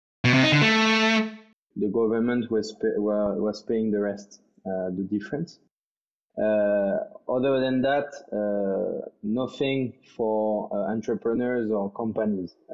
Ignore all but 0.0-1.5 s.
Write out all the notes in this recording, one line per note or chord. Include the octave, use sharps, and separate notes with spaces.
B2
C3
D#4
D3
A3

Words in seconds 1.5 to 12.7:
the government was, pay, was paying the rest, the difference. Uh, other than that, uh, nothing for uh, entrepreneurs or companies.